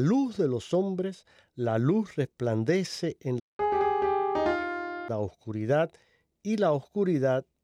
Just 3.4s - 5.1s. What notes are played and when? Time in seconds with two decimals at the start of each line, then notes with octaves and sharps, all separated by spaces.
3.59 G#4
3.72 G4
3.81 G#4
4.02 G4
4.35 D#4
4.46 F4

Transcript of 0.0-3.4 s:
luz de los hombres, la luz resplandece en